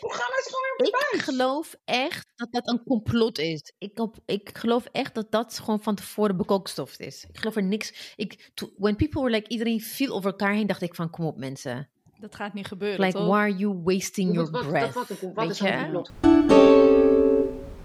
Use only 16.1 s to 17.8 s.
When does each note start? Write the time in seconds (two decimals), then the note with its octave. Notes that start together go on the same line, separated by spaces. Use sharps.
16.24 D4 E4 F#5
16.49 C4 C#4 G4 A4 C#5 D#5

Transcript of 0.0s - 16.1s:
programma is gewoon weer Ik geloof echt dat dat een complot is. Ik, op, ik geloof echt dat dat gewoon van tevoren bekookstoft is. Ik geloof er niks. Ik, to- when people were like, iedereen viel over elkaar heen, dacht ik van, kom op mensen. Dat gaat niet gebeuren, Like, toch? why are you wasting your Wat, breath? wat, wat, wat is een complot